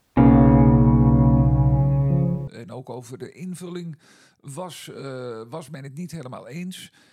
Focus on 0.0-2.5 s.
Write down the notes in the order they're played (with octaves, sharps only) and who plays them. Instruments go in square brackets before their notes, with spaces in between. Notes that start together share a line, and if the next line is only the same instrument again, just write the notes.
[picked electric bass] B1 [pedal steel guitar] C#3 [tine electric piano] A#3 C#4
[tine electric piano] F3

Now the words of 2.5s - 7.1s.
En ook over de invulling was, eh, was men het niet helemaal eens.